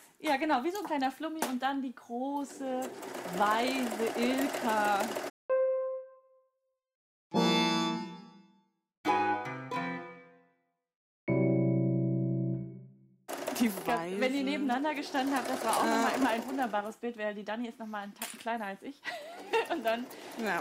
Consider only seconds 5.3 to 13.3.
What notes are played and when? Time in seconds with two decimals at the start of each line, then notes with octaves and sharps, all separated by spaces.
5.50 C5
7.34 E3 F3 G3 A#3 A5
9.05 G#2 D#4 F#4 B4 G#5
9.45 C3
9.71 F3 C4 B4
11.28 C3 F#3 G3 E4 C#7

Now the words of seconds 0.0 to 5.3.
ja genau, wie so ein kleiner Flummi und dann die große, weise Ilka.